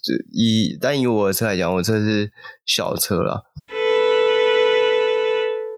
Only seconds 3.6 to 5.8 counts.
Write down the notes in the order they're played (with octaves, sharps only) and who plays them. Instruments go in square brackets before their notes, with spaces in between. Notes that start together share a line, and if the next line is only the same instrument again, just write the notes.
[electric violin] A4 B4